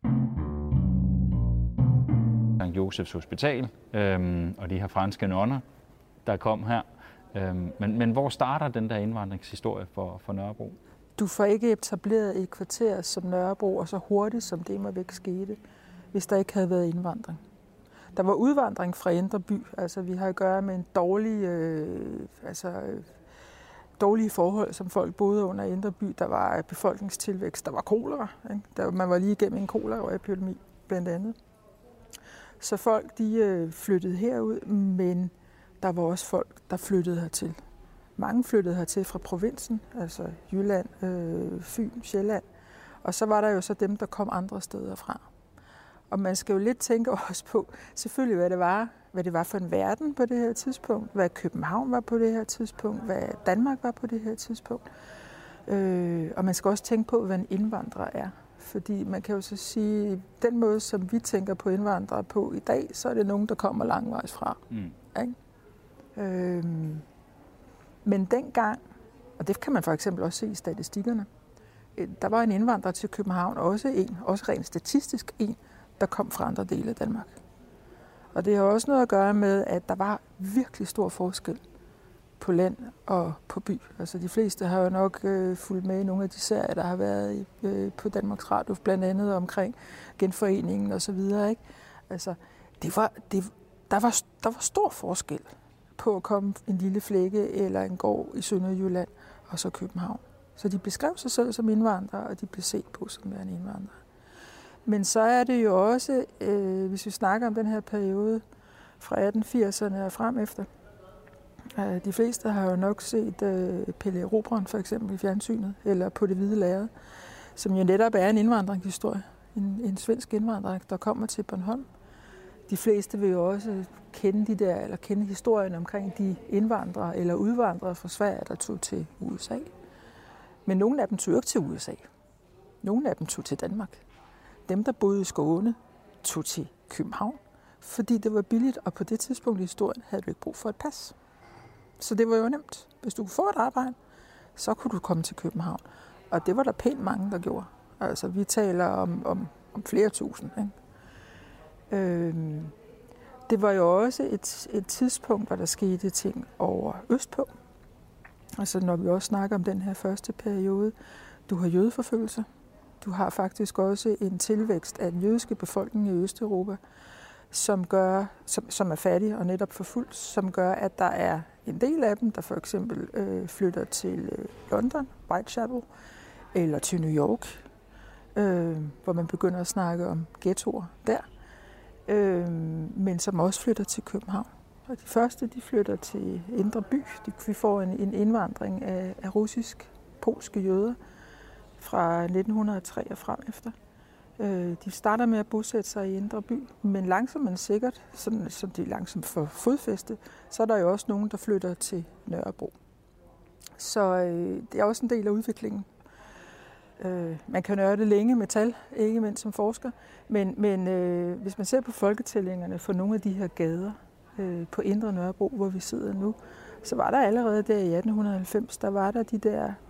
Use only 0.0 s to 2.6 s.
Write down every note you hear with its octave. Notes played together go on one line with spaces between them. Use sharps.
C3 A3 B3
D2
C2 F#2
A#1
E1 C#2 B2 F3
A#2 A3 A#3 D4